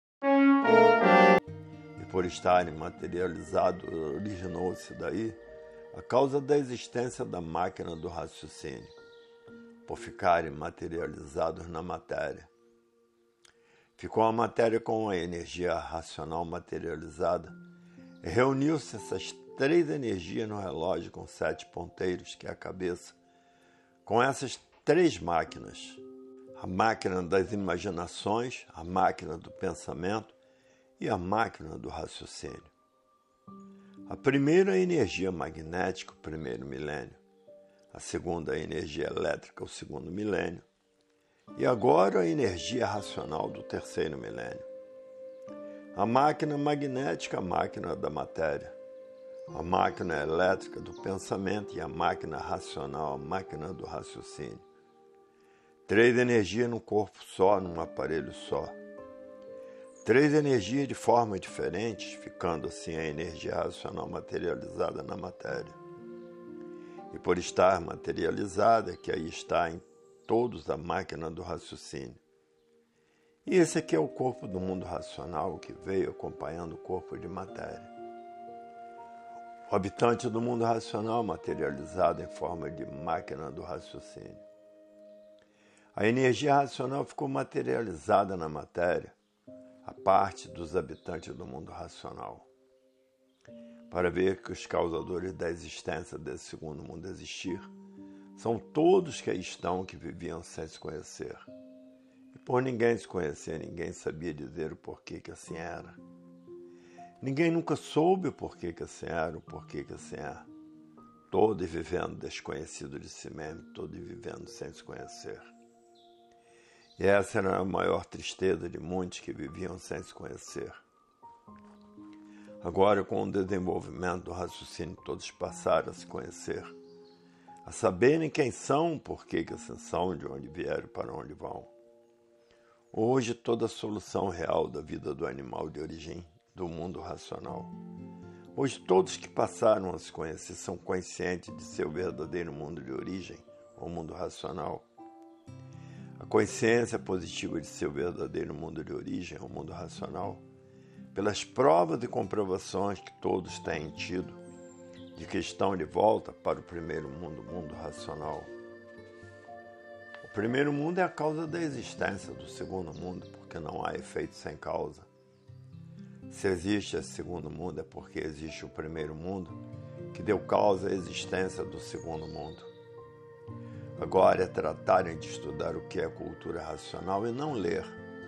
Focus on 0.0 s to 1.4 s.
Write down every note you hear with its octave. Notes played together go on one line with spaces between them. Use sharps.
C#4
B2 A3 A#3 D4 A#4
F#3 G3 A#3 C4 D4 G4